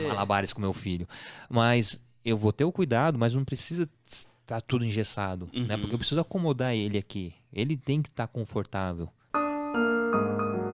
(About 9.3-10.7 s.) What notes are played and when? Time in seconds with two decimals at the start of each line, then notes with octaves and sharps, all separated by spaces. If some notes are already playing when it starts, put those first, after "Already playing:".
9.34 D4 D#6
9.74 A#3 F6
10.13 G#2 D#6
10.39 D#6
10.53 F#3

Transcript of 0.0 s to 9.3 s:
malabares com meu filho, mas eu vou ter o cuidado, mas não precisa estar tá tudo engessado, né? Porque eu preciso acomodar ele aqui. Ele tem que estar tá confortável